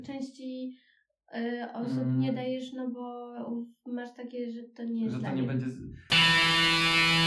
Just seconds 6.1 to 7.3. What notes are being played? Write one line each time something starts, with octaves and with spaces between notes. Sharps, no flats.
E3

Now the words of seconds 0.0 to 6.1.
części y, osób mm. nie dajesz, no bo masz takie, że to nie jest Że to nie będzie... Z...